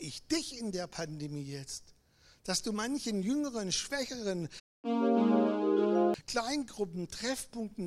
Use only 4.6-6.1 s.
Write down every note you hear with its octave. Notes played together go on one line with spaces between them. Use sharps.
A#3 C#4
G4 C#5 F5
G#3 D#4
G4 C#5 F5
G#3 D#4
G4 A#4
G#3 F4
C5 F5